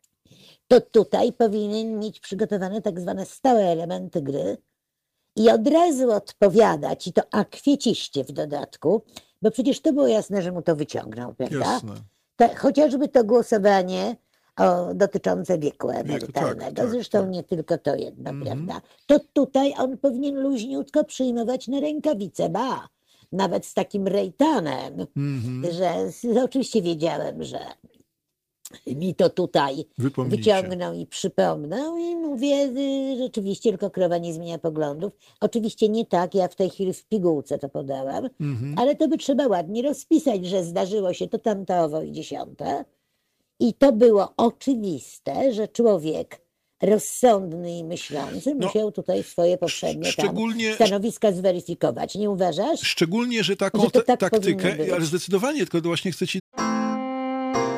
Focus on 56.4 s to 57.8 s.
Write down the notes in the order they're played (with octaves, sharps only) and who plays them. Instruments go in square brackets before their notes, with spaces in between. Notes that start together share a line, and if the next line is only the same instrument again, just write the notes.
[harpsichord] E3 A3 E4 A4 C5 [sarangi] C4
[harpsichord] C3 E3 A#3 F4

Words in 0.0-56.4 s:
To tutaj powinien mieć przygotowane tak zwane stałe elementy gry i od razu odpowiadać, i to akwieciście w dodatku, bo przecież to było jasne, że mu to wyciągnął, prawda? Jasne. Ta, chociażby to głosowanie o, dotyczące wieku emerytalnego. tak, tak, Zresztą tak. nie tylko to jedno, Mhm. prawda? To tutaj on powinien luźniutko przyjmować na rękawice, ba, nawet z takim rejtanem, Mhm. że z, oczywiście wiedziałem, że mi to tutaj wyciągnął i przypomnął i mówię, y, rzeczywiście tylko krowa nie zmienia poglądów. Oczywiście nie tak, ja w tej chwili w pigułce to podałam, Mhm. ale to by trzeba ładnie rozpisać, że zdarzyło się to tamto, owo i dziesiąte. I to było oczywiste, że człowiek rozsądny i myślący No, musiał tutaj swoje poprzednie stanowiska zweryfikować. Nie uważasz? Szczególnie, że taką Że to ta- tak taktykę, ale zdecydowanie, tylko to właśnie chcę ci